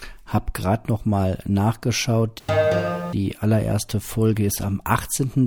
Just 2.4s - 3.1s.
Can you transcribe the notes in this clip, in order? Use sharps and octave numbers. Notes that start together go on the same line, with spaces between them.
D#3
F3